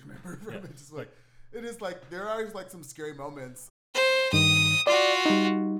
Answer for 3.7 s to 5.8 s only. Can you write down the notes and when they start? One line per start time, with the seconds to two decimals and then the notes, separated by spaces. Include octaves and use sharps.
3.94 C5
4.33 G2 D#3 D#6
4.87 F4 F#4 D5
5.26 G3 D#4